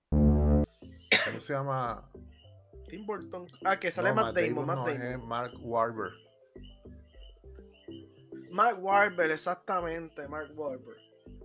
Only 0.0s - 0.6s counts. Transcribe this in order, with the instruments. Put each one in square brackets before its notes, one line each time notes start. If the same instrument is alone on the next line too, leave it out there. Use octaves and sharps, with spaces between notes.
[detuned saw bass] D2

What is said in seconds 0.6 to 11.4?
¿cómo se llama? Tim Burton. Ah, que sale Matt, Damon. Matt Damon. Es Mark Warburg. Mark Warburg, exactamente, Mark Warburg.